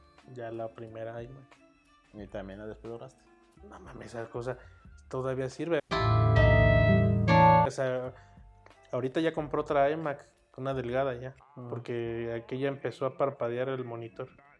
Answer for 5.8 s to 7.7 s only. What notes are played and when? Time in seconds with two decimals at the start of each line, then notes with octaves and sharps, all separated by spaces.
5.91 A1 E2 D3 E4 F4 G4
6.36 B1 D#4 D#5 E5
6.89 G3
7.28 E3 A#3 D4 C#5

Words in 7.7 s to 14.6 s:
O sea, ahorita ya compró otra iMac, una delgada ya. Mm. Porque aquella empezó a parpadear el monitor.